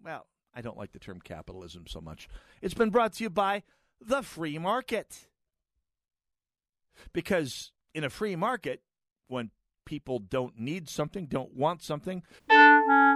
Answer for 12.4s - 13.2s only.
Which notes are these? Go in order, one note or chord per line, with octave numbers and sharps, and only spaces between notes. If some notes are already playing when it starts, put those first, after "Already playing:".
D4 A4
C#4